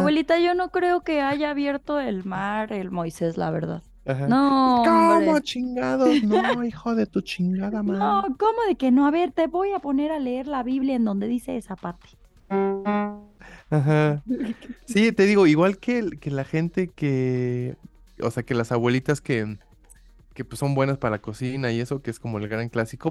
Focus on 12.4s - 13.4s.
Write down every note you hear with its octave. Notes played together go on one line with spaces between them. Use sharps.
G3
G#3